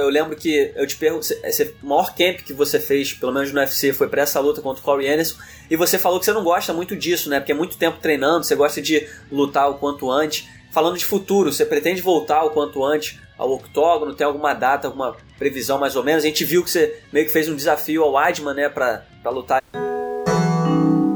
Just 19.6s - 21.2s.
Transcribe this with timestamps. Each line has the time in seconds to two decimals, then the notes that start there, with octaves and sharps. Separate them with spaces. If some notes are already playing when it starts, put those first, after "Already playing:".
19.74 B3 G#4
20.26 E3 F#3 A4 B4
20.65 G3 C#4 D#4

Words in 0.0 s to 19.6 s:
Eu lembro que eu te pergunto, o maior camp que você fez, pelo menos no UFC, foi para essa luta contra o Corey Anderson, e você falou que você não gosta muito disso, né? Porque é muito tempo treinando, você gosta de lutar o quanto antes. Falando de futuro, você pretende voltar o quanto antes ao octógono? Tem alguma data, alguma previsão mais ou menos? A gente viu que você meio que fez um desafio ao Weidman, né, para lutar